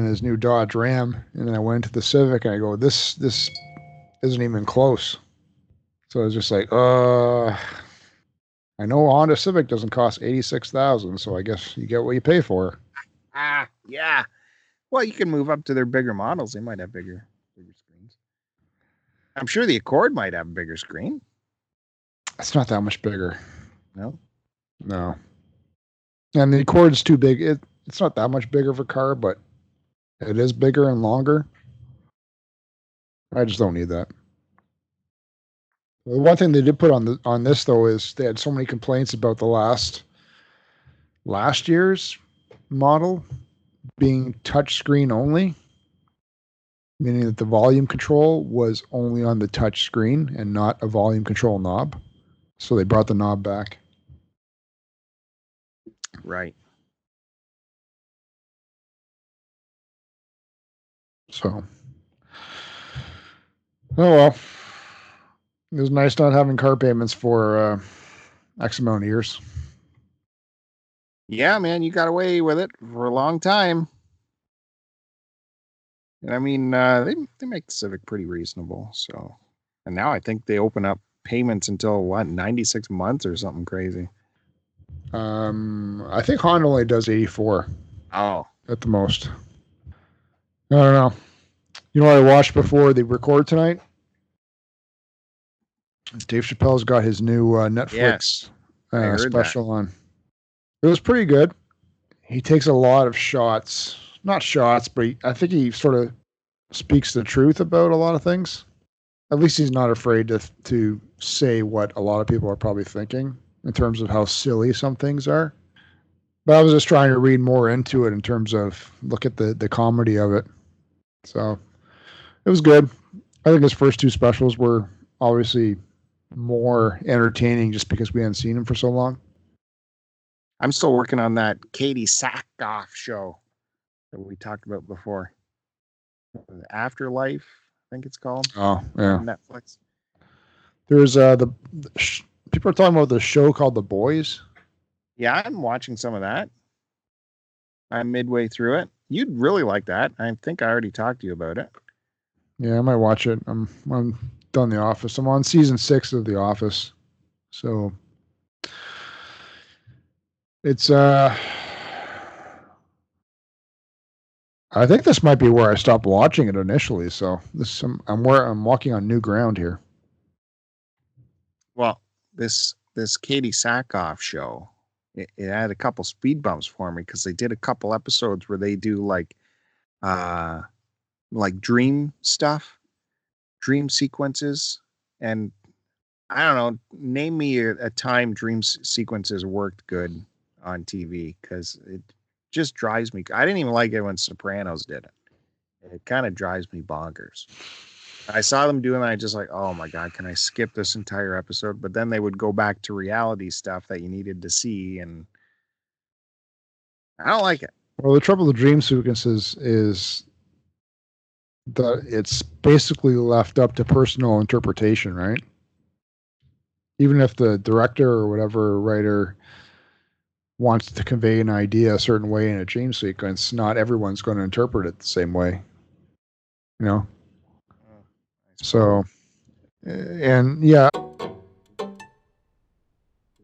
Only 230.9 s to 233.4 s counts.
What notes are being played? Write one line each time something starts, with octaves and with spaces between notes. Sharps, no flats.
D#2 F#3 F#4 B4
A1 F#2 A2 E3 A3
G3 C4 A4
A5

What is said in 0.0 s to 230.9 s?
his new Dodge Ram, and then I went to the Civic and I go, this this isn't even close. So I was just like, uh, I know Honda Civic doesn't cost 86,000, so I guess you get what you pay for. Ah, yeah. Well, you can move up to their bigger models. They might have bigger bigger screens. I'm sure the Accord might have a bigger screen. It's not that much bigger. No. No. And the Accord's too big. It it's not that much bigger of a car, but it is bigger and longer. I just don't need that. The one thing they did put on the on this though is they had so many complaints about the last last year's model being touchscreen only, meaning that the volume control was only on the touch screen and not a volume control knob. So they brought the knob back. Right. So, oh well, it was nice not having car payments for uh, X amount of years. Yeah, man, you got away with it for a long time. And I mean, uh, they they make the Civic pretty reasonable. So, and now I think they open up payments until what ninety six months or something crazy. Um, I think Honda only does 84 Oh, at the most. I don't know. You know what I watched before the record tonight? Dave Chappelle's got his new uh, Netflix I uh, heard that. special on. It was pretty good. He takes a lot of shots, not shots, but he, I think he sort of speaks the truth about a lot of things. At least he's not afraid to to say what a lot of people are probably thinking in terms of how silly some things are. But I was just trying to read more into it in terms of look at the the comedy of it. So it was good. I think his first two specials were obviously more entertaining just because we hadn't seen him for so long. I'm still working on that Katee Sackhoff show that we talked about before. Afterlife, I think it's called Oh yeah. on Netflix. There's uh the, the sh- people are talking about the show called The Boys. Yeah, I'm watching some of that. I'm midway through it. You'd really like that. I think I already talked to you about it. Yeah, I might watch it. I'm I'm done The Office. I'm on season six of The Office, so it's uh. I think this might be where I stopped watching it initially. So this I'm, I'm where I'm walking on new ground here. Well, this this Katee Sackhoff show, it, it had a couple speed bumps for me because they did a couple episodes where they do like, uh, like dream stuff, dream sequences, and I don't know. Name me a, a time dream sequences worked good on TV because it just drives me. I didn't even like it when Sopranos did it. It kind of drives me bonkers. I saw them doing that. I just like, oh my god, can I skip this entire episode? But then they would go back to reality stuff that you needed to see, and I don't like it. Well, the trouble with dream sequences is that it's basically left up to personal interpretation, right? Even if the director or whatever writer wants to convey an idea a certain way in a dream sequence, not everyone's going to interpret it the same way. You know? So and yeah,